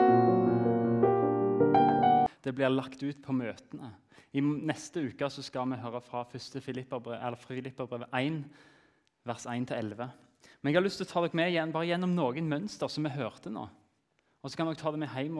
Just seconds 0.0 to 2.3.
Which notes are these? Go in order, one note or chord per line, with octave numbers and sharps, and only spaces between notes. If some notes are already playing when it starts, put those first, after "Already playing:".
Already playing: A#3 C4 F#4
A#2
F#3
A#2
A#3
A#2
A#3 G4
D4
G3
D3 A#4
A#3 G5
G5
D4 F#5